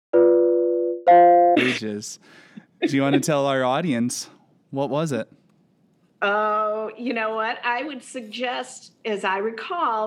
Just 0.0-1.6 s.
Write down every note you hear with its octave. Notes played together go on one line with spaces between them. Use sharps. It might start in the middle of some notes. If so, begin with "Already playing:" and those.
F4 B4 D5
F4 C5 F5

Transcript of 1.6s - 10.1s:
ages. do you want to tell our audience what was it? oh, you know what? I would suggest, as I recall,